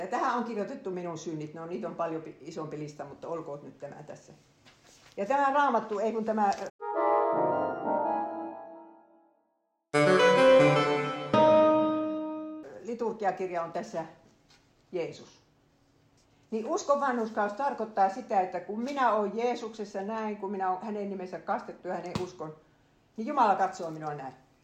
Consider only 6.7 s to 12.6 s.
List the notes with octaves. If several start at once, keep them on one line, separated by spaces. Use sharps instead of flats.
G#4 A#4
E4 F4 G#4 A#4 D5 E5
B2 D3 F3 A#3 D#4
G#2 C4 F6
G3 A3 A#3 C4 D4 D#4
E4 G#5
D3
F#3
B4
C4
D3
A4
D#4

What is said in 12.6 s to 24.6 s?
liturgiakirja on tässä Jeesus. Niin uskon vanhuskaus tarkoittaa sitä, että kun minä olen Jeesuksessa näin, kun minä olen hänen nimensä kastettu ja hänen uskon, niin Jumala katsoo minua näin.